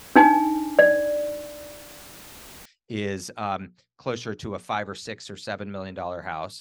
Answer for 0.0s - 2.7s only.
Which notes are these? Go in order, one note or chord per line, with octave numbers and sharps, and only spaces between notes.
D4 D#4 G#5
D5